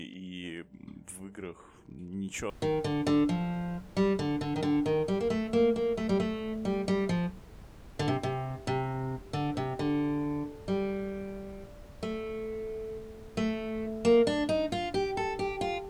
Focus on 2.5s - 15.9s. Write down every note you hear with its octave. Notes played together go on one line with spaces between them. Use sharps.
D#3
D3
D3
F3
G3
D3
D3
D#3
D3
D#3
G3
A#3
A3
A#3
A#3
A3
G3
A3
G3
G3
F3
D3
C3
C3
C3
D3
C3
D3
G3
A3
A3
A#3
D4
D#4
F4
G4
A4
G4
F4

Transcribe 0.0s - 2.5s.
и в играх ничего